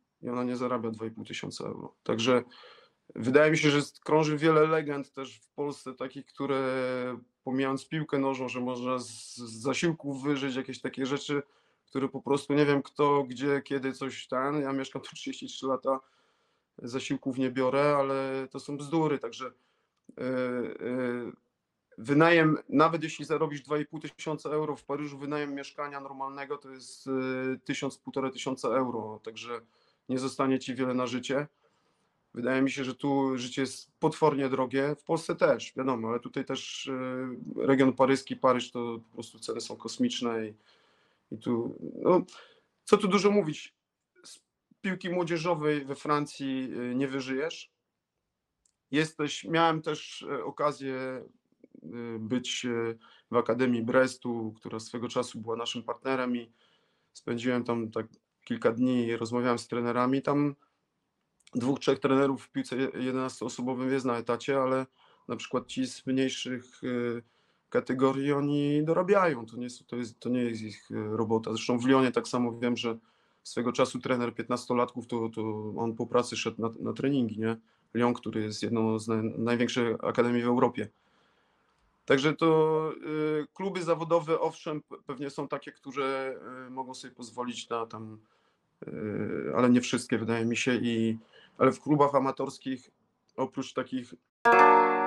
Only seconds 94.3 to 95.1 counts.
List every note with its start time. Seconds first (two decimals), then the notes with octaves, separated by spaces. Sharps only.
94.45 A#3
94.52 F#3
94.59 D4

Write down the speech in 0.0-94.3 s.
i ona nie zarabia 2,5 tysiąca euro. Także wydaje mi się, że krąży wiele legend też w Polsce takich, które pomijając piłkę nożną, że można z, zasiłków wyżyć, jakieś takie rzeczy, które po prostu nie wiem kto, gdzie, kiedy coś ten. Ja mieszkam tu 33 lata, zasiłków nie biorę, ale to są bzdury, także yy, yy, wynajem, nawet jeśli zarobisz 2,5 tysiąca euro w Paryżu, wynajem mieszkania normalnego to jest 1000-1,5 y, tysiąca euro, także nie zostanie ci wiele na życie. Wydaje mi się, że tu życie jest potwornie drogie. W Polsce też, wiadomo, ale tutaj też y, region paryski, Paryż to po prostu ceny są kosmiczne i, i tu, no, co tu dużo mówić, z piłki młodzieżowej we Francji y, nie wyżyjesz. Jesteś, miałem też okazję Y, być y, w Akademii Brestu, która swego czasu była naszym partnerem i spędziłem tam tak kilka dni rozmawiałem z trenerami. Tam dwóch, trzech trenerów w piłce 11-osobowym jest na etacie, ale na przykład ci z mniejszych y, kategorii oni dorabiają. To nie, to, jest, to nie jest ich robota. Zresztą w Lyonie tak samo wiem, że swego czasu trener 15-latków, to, to on po pracy szedł na, na treningi, nie? Lyon, który jest jedną z naj, największych akademii w Europie. Także to y, kluby zawodowe, owszem, pewnie są takie, które y, mogą sobie pozwolić na tam, y, ale nie wszystkie, wydaje mi się. I, ale w klubach amatorskich, oprócz takich